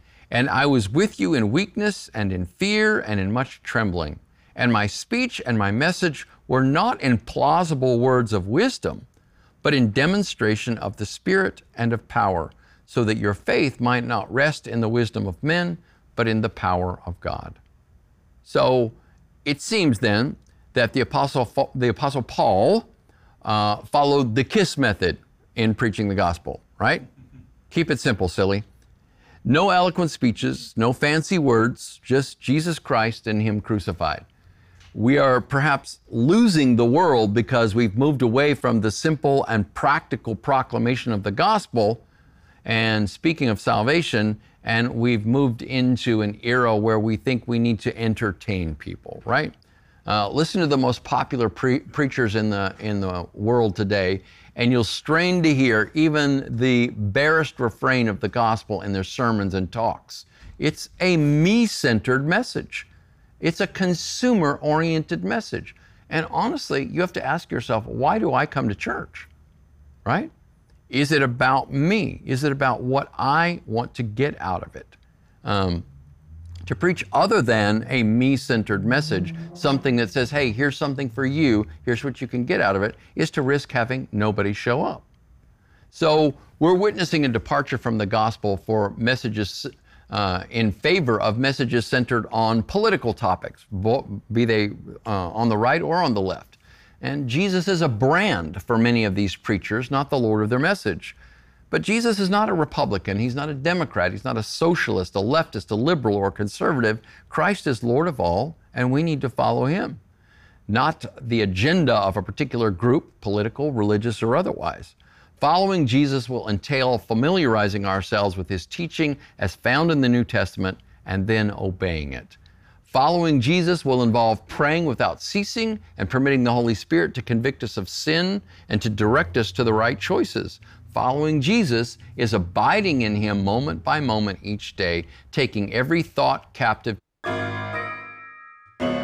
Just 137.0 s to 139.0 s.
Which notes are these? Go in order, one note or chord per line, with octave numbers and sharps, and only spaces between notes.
G#1 F4 D6 G#6
D#6 E6 A#6 C#7 D7
C#2 B2 F3 C#5 C#7 F#7